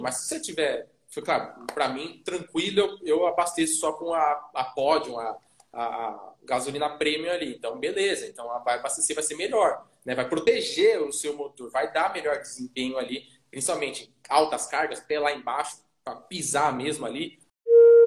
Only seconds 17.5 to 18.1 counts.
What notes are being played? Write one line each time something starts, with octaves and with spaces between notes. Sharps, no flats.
A#4